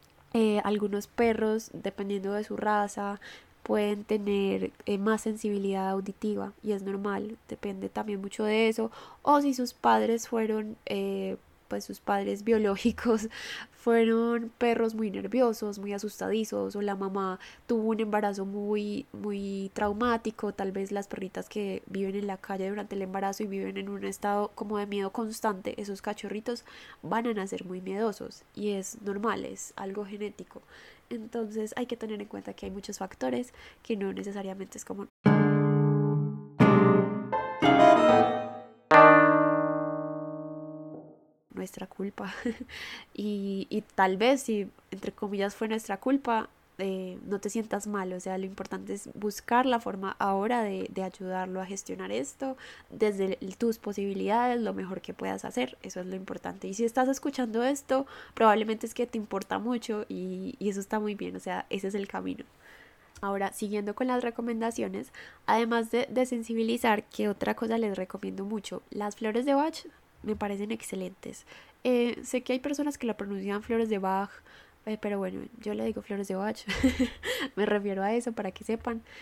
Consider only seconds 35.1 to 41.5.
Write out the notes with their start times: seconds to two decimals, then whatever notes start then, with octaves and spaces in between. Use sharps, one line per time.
35.26 D3 G#3
36.60 B1 C3 G#3 D4
37.32 C5 A5 C6
37.62 C2 C#3 G3 D#4 G#4 F5
37.79 E4 F4 D#5
37.96 A#3 D#5 E6
38.09 A2 B3 G5
38.91 D#3 D4